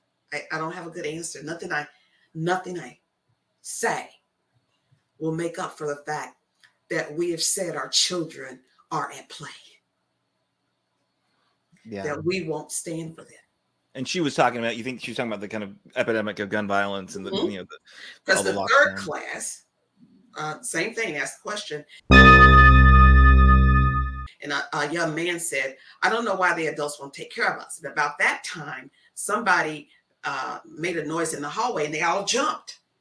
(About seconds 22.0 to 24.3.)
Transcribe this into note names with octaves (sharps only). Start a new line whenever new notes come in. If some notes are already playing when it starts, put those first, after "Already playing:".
C2 D#6 A6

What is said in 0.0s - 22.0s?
I, I don't have a good answer. Nothing I, nothing I say will make up for the fact that we have said our children are at play. Yeah. That we won't stand for them and she was talking about you think she was talking about the kind of epidemic of gun violence and the mm-hmm. you know because the, the third class. Uh, same thing asked the question.